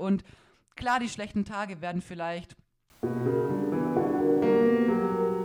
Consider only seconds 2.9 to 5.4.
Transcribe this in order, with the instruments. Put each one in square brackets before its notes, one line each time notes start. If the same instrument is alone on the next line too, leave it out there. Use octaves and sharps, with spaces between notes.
[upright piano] B2 [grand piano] F#4
[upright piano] C#3 [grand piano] A#4
[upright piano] D3 [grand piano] G3
[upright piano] E3 [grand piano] B3
[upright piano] D3 [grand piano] F#4
[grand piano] A#4
[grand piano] G3 [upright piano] A#3
[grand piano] B3
[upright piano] F#3 [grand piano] G4
[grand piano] A#4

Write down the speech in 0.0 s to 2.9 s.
Und klar, die schlechten Tage werden vielleicht